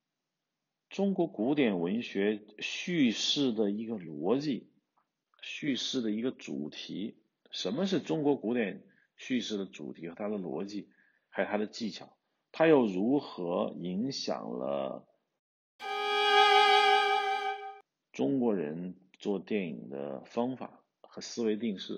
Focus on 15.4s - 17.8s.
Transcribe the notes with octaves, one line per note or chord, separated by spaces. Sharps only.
G#4 G5